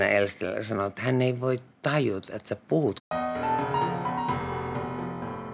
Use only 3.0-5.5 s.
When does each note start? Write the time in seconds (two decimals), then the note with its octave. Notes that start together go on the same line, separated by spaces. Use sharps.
3.11 E2 D#5
3.35 E1
3.43 A5
3.59 C#3
3.74 A#5
3.81 F3
4.05 E2 B5
4.17 A#5
4.29 F1 B5
4.52 B2
4.75 F1
4.98 F3
5.22 A2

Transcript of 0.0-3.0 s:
Elstilä sanoi, että hän ei voi tajuta, että sä puhut